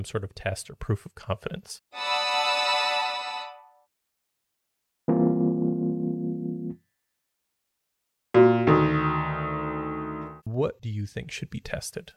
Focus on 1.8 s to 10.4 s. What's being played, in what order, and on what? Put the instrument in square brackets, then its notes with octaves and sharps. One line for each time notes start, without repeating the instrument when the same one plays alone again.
[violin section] D5 F#5 A5 B5 D#6 E6
[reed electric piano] E3 G3 A#3 C4 F4
[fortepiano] A#2 [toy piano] F#4
[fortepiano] D2 D#3